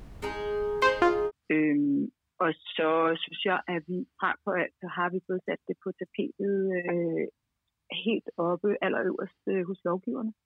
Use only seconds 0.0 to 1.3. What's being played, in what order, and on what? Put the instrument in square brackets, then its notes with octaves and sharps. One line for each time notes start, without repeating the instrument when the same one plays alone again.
[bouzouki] G#3 D#4 G#4
[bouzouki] G#3 D#4 G#4 [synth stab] C5
[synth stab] F4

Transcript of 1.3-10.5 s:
Øhm, og så synes jeg, at vi frem for alt, så har vi fået sat det på tapetet, øh, helt oppe allerøverst øh, hos lovgiverne.